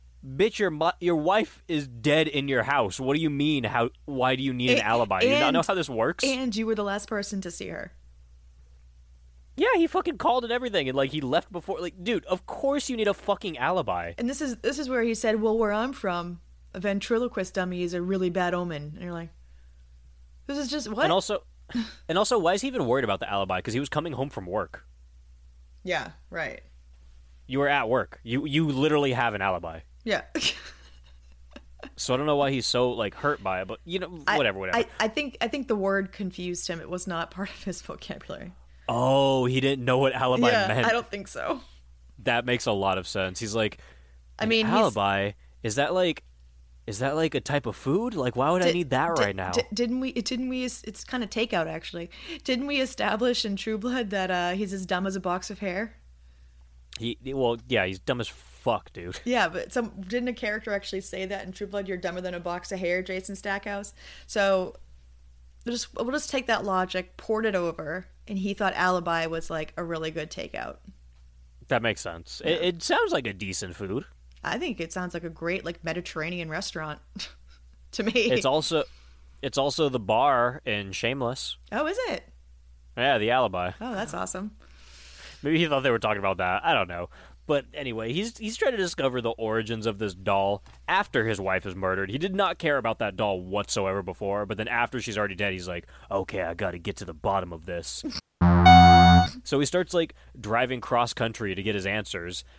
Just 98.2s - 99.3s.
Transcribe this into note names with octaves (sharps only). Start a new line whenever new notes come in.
F2
F#5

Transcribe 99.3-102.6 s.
so he starts like driving cross country to get his answers.